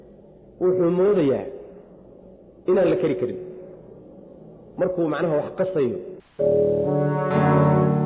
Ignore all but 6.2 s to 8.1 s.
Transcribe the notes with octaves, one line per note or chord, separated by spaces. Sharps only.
D#1 G#4 C#5 D5
D3 F#3
F#2 A2 D3